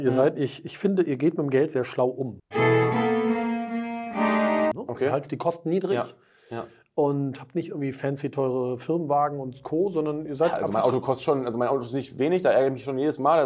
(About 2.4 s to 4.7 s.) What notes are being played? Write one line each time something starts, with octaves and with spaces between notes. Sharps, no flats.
B2 E3 G#4 A4
A#3 B3 A4
A#3
A#3
G#3 A3 D4 D#4 G4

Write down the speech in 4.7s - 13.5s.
Ne? Okay. Ihr haltet die Kosten niedrig Ja. ja. Und habt nicht irgendwie fancy teure Firmenwagen und Co., sondern ihr seid Also mein Auto kostet schon, also mein Auto ist nicht wenig, da ärgere ich mich schon jedes Mal.